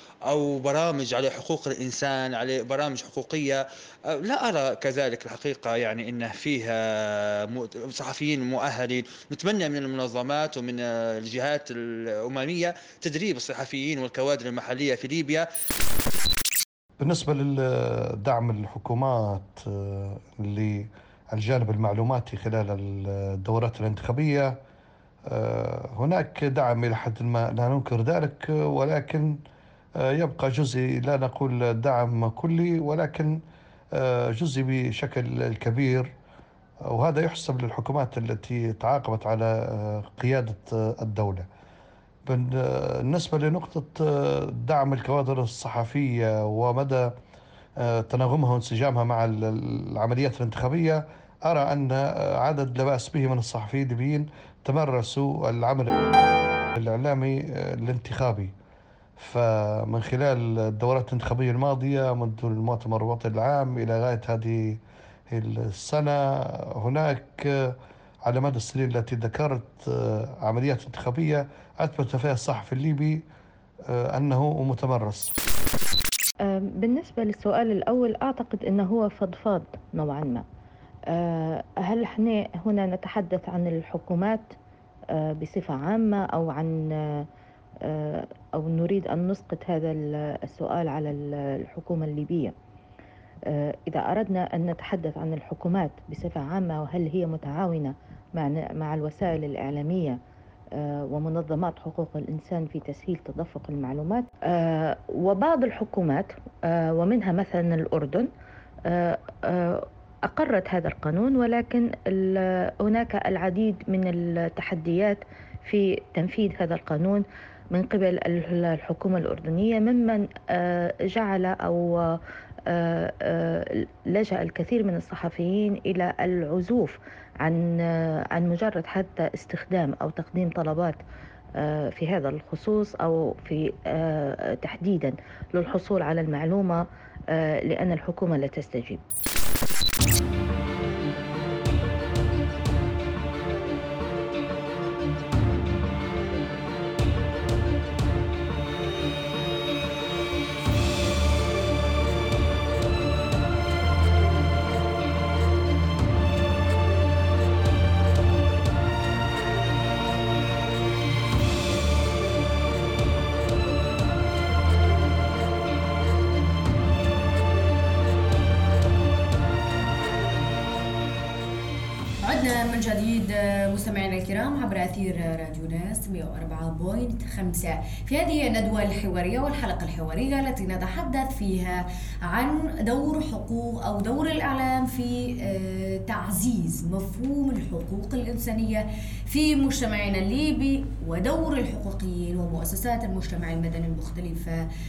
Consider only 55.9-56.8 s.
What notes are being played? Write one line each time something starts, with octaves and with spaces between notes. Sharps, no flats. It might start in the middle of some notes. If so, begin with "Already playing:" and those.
Already playing: E2 C3 D#3 A3 G5
G5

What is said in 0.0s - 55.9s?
أو برامج على حقوق الإنسان على برامج حقوقية. لا أرى كذلك الحقيقة يعني أنه فيها صحفيين مؤهلين. نتمنى من المنظمات ومن الجهات الأممية تدريب الصحفيين والكوادر المحلية في ليبيا. بالنسبة لدعم الحكومات اللي الجانب المعلوماتي خلال الدورات الانتخابية. هناك دعم إلى حد ما لا ننكر ذلك ولكن يبقى جزئي لا نقول دعم كلي ولكن جزئي بشكل كبير. وهذا يحسب للحكومات التي تعاقبت على قيادة الدولة. بالنسبة لنقطة دعم الكوادر الصحفية ومدى تناغمها وانسجامها مع العمليات الانتخابية أرى أن عدد لا بأس به من الصحفيين الليبيين تمرسوا العمل